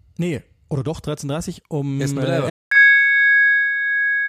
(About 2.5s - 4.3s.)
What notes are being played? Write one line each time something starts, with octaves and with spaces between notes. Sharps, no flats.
G#6 C#7